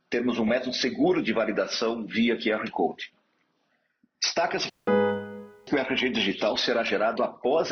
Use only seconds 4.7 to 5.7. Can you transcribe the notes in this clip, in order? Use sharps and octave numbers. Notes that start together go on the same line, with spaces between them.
G#2 G#4 B4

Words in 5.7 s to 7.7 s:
que o RG digital será gerado após